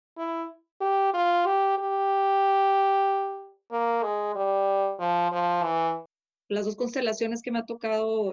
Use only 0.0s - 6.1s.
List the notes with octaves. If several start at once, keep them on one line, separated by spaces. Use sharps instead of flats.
E4
G4
F4
G4
G4
A#3
G#3
G3
F3
F3
E3